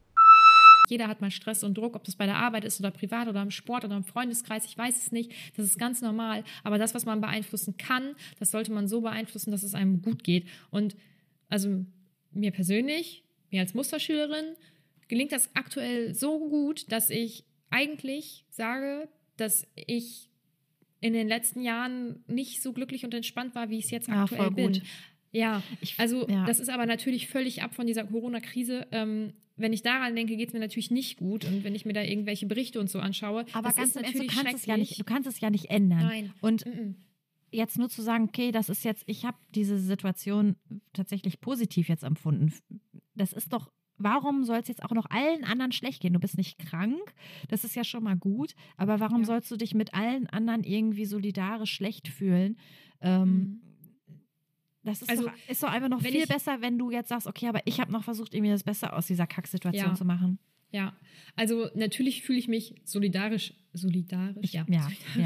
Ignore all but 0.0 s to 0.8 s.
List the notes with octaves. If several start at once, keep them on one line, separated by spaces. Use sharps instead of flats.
E6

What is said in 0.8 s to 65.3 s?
Jeder hat mal Stress und Druck, ob das bei der Arbeit ist oder privat oder im Sport oder im Freundeskreis, ich weiß es nicht. Das ist ganz normal. Aber das, was man beeinflussen kann, das sollte man so beeinflussen, dass es einem gut geht. Und also mir persönlich, mir als Musterschülerin, gelingt das aktuell so gut, dass ich eigentlich sage, dass ich in den letzten Jahren nicht so glücklich und entspannt war, wie ich es jetzt ja, aktuell bin. Ja, also ja. das ist aber natürlich völlig ab von dieser Corona-Krise. Ähm, wenn ich daran denke, geht es mir natürlich nicht gut. Und wenn ich mir da irgendwelche Berichte und so anschaue, aber ganz ist natürlich du kannst es ja nicht, du kannst es ja nicht ändern. Nein. Und mm -mm. jetzt nur zu sagen, okay, das ist jetzt, ich habe diese Situation tatsächlich positiv jetzt empfunden. Das ist doch warum soll es jetzt auch noch allen anderen schlecht gehen? Du bist nicht krank, das ist ja schon mal gut, aber warum ja. sollst du dich mit allen anderen irgendwie solidarisch schlecht fühlen? Ähm, mhm. Das ist, Also, doch, ist doch einfach noch viel ich- besser, wenn du jetzt sagst, okay, aber ich habe noch versucht, irgendwie das Beste aus dieser Kacksituation Ja. zu machen. Ja, also natürlich fühle ich mich solidarisch, solidarisch, ja, ja, solidarisch ja.